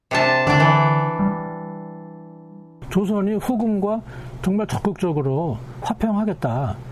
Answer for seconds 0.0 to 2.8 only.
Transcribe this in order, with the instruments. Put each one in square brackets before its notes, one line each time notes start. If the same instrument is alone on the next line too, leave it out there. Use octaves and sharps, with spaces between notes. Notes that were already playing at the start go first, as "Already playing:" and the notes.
[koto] C3 D4 A5
[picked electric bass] D3 [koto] D4 D5
[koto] E3
[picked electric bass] G3